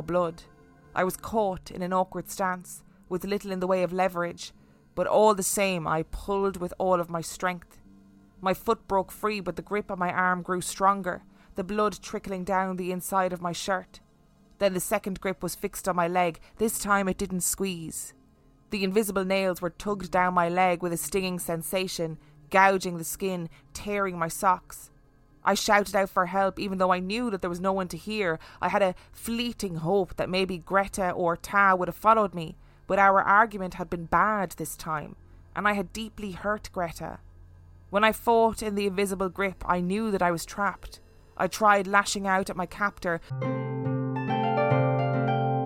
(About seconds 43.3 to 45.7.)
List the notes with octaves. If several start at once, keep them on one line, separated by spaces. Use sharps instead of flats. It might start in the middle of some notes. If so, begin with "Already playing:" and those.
Already playing: C3
A3 C4 C5
C3
A5
A3 C4 G5
F5
D5
C3 C5
F5
A3 C4
G5